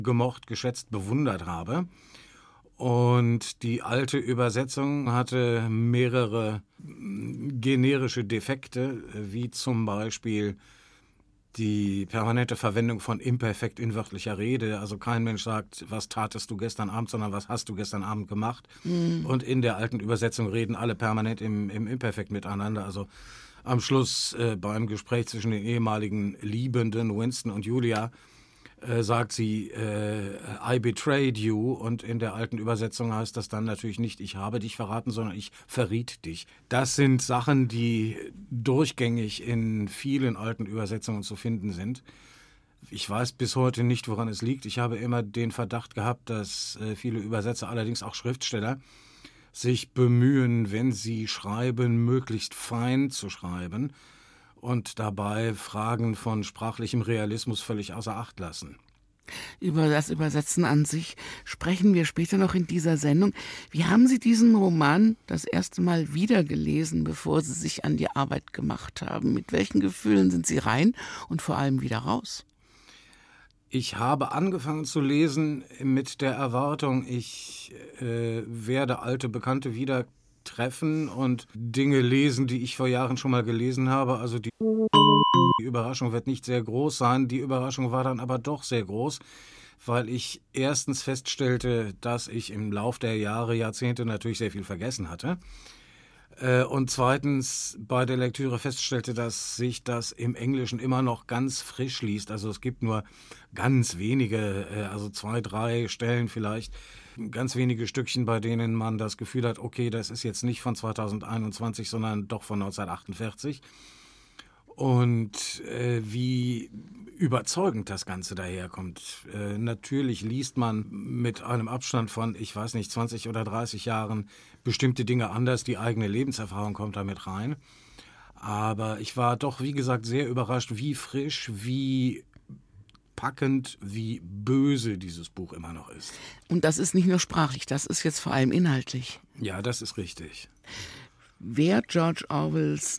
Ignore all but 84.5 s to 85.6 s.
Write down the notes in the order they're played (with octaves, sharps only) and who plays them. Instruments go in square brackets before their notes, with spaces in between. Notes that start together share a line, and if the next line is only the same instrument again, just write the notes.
[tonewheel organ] A3
[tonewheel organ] D3 G#3 [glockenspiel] B5 C6 F#7
[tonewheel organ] C3 F3 [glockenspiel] C6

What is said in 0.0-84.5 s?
gemocht, geschätzt, bewundert habe. Und die alte Übersetzung hatte mehrere mm, generische Defekte, wie zum Beispiel die permanente Verwendung von Imperfekt in wörtlicher Rede. Also kein Mensch sagt, was tatest du gestern Abend, sondern was hast du gestern Abend gemacht. Mhm. Und in der alten Übersetzung reden alle permanent im, im Imperfekt miteinander. Also am Schluss äh, beim Gespräch zwischen den ehemaligen Liebenden Winston und Julia äh, sagt sie äh, I betrayed you und in der alten Übersetzung heißt das dann natürlich nicht ich habe dich verraten, sondern ich verriet dich. Das sind Sachen, die durchgängig in vielen alten Übersetzungen zu finden sind. Ich weiß bis heute nicht, woran es liegt. Ich habe immer den Verdacht gehabt, dass äh, viele Übersetzer, allerdings auch Schriftsteller, sich bemühen, wenn sie schreiben, möglichst fein zu schreiben und dabei Fragen von sprachlichem Realismus völlig außer Acht lassen. Über das Übersetzen an sich sprechen wir später noch in dieser Sendung. Wie haben Sie diesen Roman das erste Mal wieder gelesen, bevor Sie sich an die Arbeit gemacht haben? Mit welchen Gefühlen sind Sie rein und vor allem wieder raus? Ich habe angefangen zu lesen mit der Erwartung, ich äh, werde alte Bekannte wieder treffen und Dinge lesen, die ich vor Jahren schon mal gelesen habe. Also die